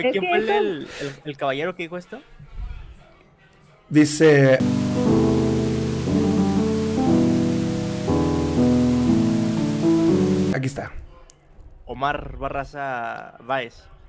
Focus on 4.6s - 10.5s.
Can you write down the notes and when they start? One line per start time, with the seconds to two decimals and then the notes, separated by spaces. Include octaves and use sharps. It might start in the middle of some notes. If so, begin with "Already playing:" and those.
Already playing: G2 B2 D3 B3
4.96 B3
5.06 E2 C3 E3 A3
6.06 F#2 D3 G3
6.15 A3
6.22 G3
6.30 A3
6.38 G3
6.57 A3
6.97 C4
7.06 G2 B2 E3 B3
8.08 E2 D3
8.57 B2 B3
9.07 A2 E3
9.57 D3 D4
9.83 E3 E4
9.99 E4
10.08 G2 D3 F#3 F#4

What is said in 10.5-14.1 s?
aquí está. Omar Barraza Báez.